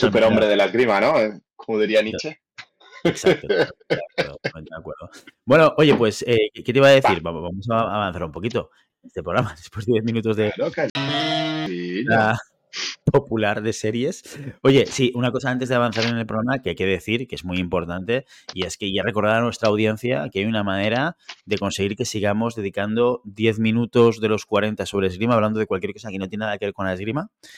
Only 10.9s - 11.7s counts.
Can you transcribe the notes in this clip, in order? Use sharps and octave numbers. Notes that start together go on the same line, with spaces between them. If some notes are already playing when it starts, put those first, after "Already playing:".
C#3 E5
D3
F5
D#3
F5